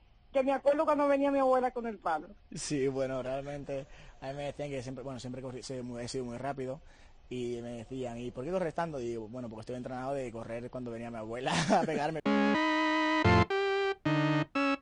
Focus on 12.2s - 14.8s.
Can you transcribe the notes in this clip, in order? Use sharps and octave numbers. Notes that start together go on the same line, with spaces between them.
G#3 C#4
D#4 B5
F2 A2 F4 A4 C6
G4
D3 D#4
C#4 E6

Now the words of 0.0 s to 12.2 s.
que me acuerdo cuando venía mi abuela con el palo. Sí, bueno, realmente a mí me decían que siempre, bueno, siempre he sido muy rápido y me decían, ¿y por qué corres tanto? Y digo, bueno, porque estoy entrenado de correr cuando venía mi abuela a pegarme